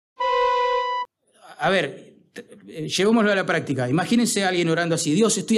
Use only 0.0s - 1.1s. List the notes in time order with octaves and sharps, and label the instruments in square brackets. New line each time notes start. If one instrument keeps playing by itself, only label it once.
[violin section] B4 C5 [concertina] B5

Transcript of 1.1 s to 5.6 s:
a ver, llevémoslo a la práctica. Imagínense a alguien orando así, Dios, estoy